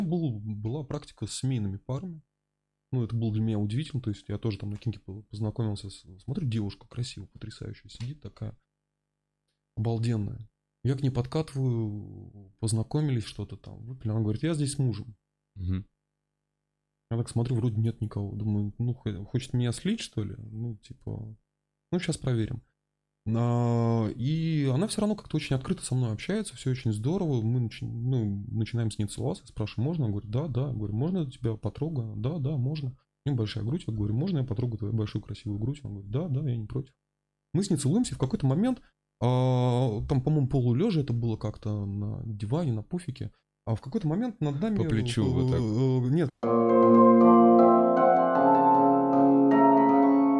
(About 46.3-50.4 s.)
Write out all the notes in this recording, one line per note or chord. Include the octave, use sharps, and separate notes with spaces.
A#2 C#5
C5
A#2
C5
F3 D5
C4 E5
C4 F#5
G#5
C#3 A5
A5
C#3
C#3
A3 A#5
B5
C#3
C#6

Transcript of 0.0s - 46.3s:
был, была практика с семейными парами. Ну, это было для меня удивительно. То есть я тоже там на кинке по- познакомился. С... Смотрю, девушка красивая, потрясающая, сидит такая обалденная. Я к ней подкатываю, познакомились, что-то там. Выпили. Она говорит, я здесь с мужем. Мгм. Я так смотрю, вроде нет никого. Думаю, ну, хо- хочет меня слить, что ли? Ну, типа, ну, сейчас проверим. А, И она все равно как-то очень открыто со мной общается, все очень здорово. Мы начи- ну, начинаем с ней целоваться, спрашиваю, можно? Она говорит, да, да. Я говорю, можно я тебя потрогаю? Да, да, можно. У нее большая грудь. Я говорю, можно я потрогаю твою большую красивую грудь? Она говорит, да, да, я не против. Мы с ней целуемся, в какой-то момент, а, там, по-моему, полулежа это было как-то на диване, на пуфике, а в какой-то момент над нами... По плечу э, вот так. э, Нет,